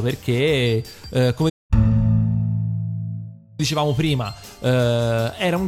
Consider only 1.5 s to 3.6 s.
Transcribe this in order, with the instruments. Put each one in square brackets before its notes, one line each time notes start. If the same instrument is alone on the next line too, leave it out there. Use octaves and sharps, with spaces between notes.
[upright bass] A2 E3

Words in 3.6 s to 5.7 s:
dicevamo prima, eh, era un